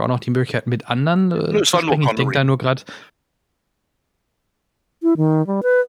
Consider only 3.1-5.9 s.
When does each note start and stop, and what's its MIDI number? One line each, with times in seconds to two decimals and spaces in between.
5.03 5.14 64
5.17 5.45 51
5.47 5.61 55
5.63 5.81 71